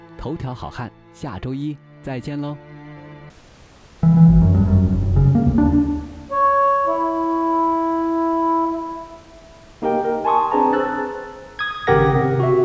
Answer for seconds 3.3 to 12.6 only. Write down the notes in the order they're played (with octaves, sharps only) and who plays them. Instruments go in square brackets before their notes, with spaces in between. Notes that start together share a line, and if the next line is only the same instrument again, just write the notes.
[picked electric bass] E3
E3
G#1
F#2
G2
F#2
F1
F#1
C#3
A#3
D#2
D4
[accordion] C#5
E4
[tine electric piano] A#3 D#4 G4 A#4 D#5 G5
A#4
G#5 A5 C6 C#6 D#6
C4 D4 G#4 B4 A5 A#5
C5 E6 F#6 A6
D#6 G#6
G#1 C#3 G4 A#4 F#5 A#6
C3
F#4 E5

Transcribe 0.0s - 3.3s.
头条好汉。下周一再见喽。